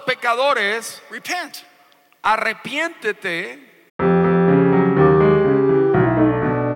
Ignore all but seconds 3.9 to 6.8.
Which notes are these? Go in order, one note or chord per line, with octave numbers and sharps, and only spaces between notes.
F2 G4
F2
C#3
F#3
D#2 G4
G#3
C#3
E3
B1 F#4
E4
A3 D#4
D4
B2 D4